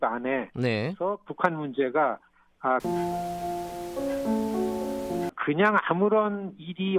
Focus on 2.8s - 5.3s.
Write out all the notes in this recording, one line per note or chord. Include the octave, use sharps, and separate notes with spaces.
F3
F4
F4
F4
C#4
A3
F#4
C#4
F3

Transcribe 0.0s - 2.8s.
안에서 네. 북한 문제가 아